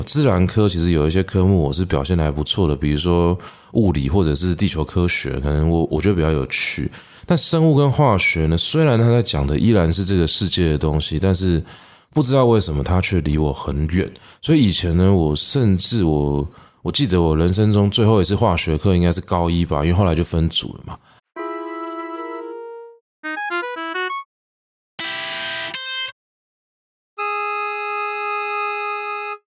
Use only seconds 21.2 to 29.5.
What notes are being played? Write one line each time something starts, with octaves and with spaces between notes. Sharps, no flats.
E4 F4 G#4 E5 B5
A#4
D#4
G#5
F4
B4
E4
F#4
C#6
E4 G4
C5
G#4 D#6 E6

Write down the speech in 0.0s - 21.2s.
自然科其实有一些科目我是表现得还不错的，比如说物理或者是地球科学，可能我我觉得比较有趣。但生物跟化学呢，虽然他在讲的依然是这个世界的东西，但是不知道为什么它却离我很远。所以以前呢，我甚至我我记得我人生中最后一次化学课应该是高一吧，因为后来就分组了嘛。